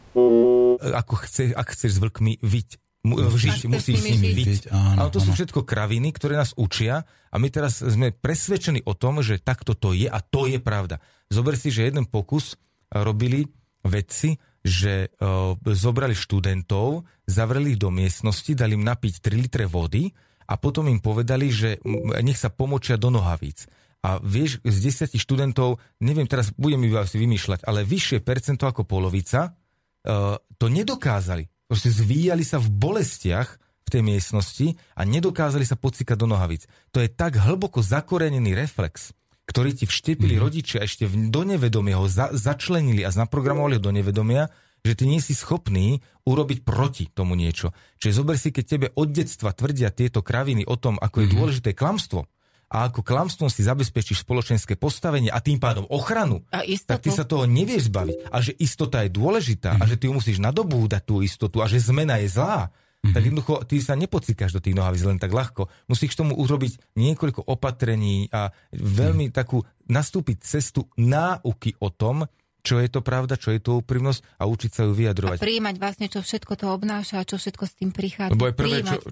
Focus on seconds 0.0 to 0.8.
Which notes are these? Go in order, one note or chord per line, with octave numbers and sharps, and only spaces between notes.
B2
A#2
B2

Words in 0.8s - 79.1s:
ako chce, ak chceš s vlkmi, viť, žiť, musíš s nimi byť. Ale to sú všetko kraviny, ktoré nás učia a my teraz sme presvedčení o tom, že takto to je a to je pravda. Zober si, že jeden pokus robili vedci, že uh, zobrali študentov, zavreli ich do miestnosti, dali im napiť 3 litre vody a potom im povedali, že nech sa pomočia do nohavíc. A vieš, z desiatich študentov, neviem, teraz budem iba si vymýšľať, ale vyššie percento ako polovica uh, to nedokázali. Proste zvíjali sa v bolestiach v tej miestnosti a nedokázali sa pocikať do nohavíc. To je tak hlboko zakorenený reflex, ktorý ti vštepili mm-hmm. rodičia ešte do nevedomia ho za, začlenili a zaprogramovali ho do nevedomia, že ty nie si schopný urobiť proti tomu niečo. Čiže zober si, keď tebe od detstva tvrdia tieto kraviny o tom, ako je mm-hmm. dôležité klamstvo, a ako klamstvom si zabezpečíš spoločenské postavenie a tým pádom ochranu, a tak ty sa toho nevieš zbaviť. A že istota je dôležitá mm-hmm. a že ty ju musíš nadobúdať tú istotu a že zmena je zlá, mm-hmm. tak jednoducho ty sa nepocikáš do tých nohavíc len tak ľahko. Musíš k tomu urobiť niekoľko opatrení a veľmi mm-hmm. takú nastúpiť cestu náuky o tom, čo je to pravda, čo je to úprimnosť a učiť sa ju vyjadrovať. A príjmať vlastne, čo všetko to obnáša a čo všetko s tým prichádza. Lebo je prvé, čo,